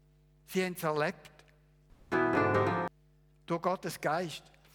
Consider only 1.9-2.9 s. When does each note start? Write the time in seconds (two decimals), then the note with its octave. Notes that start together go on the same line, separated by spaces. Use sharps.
2.12 B2 E3 B3 E4
2.33 G#2 D3 D4
2.54 C4 D#4 G4 A#4
2.67 F3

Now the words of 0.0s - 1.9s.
Sie haben es erlebt.